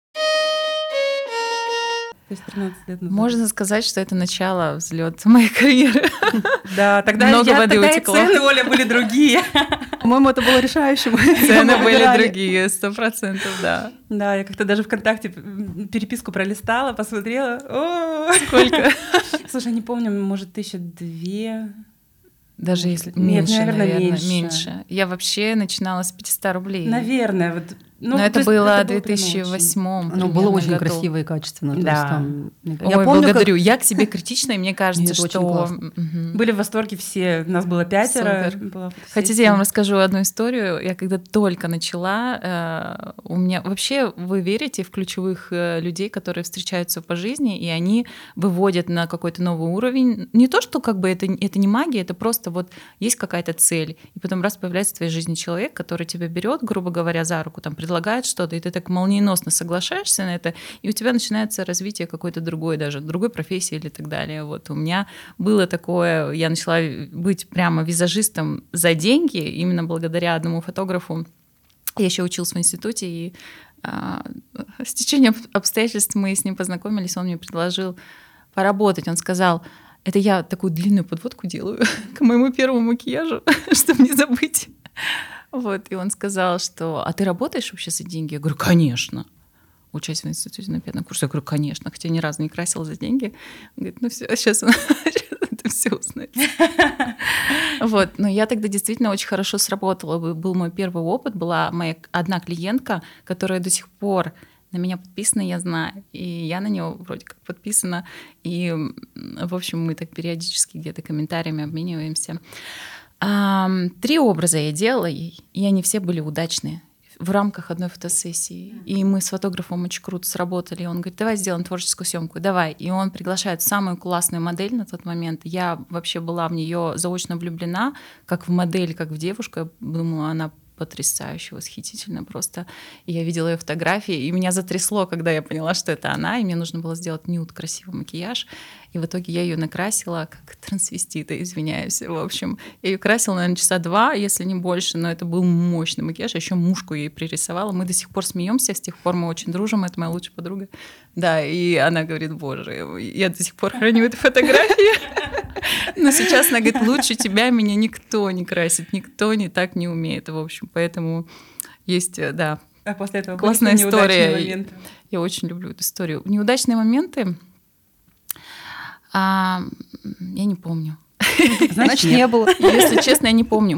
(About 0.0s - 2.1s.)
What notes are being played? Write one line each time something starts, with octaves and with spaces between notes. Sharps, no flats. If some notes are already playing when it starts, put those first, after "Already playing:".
D#5
C#5
A#4
A#4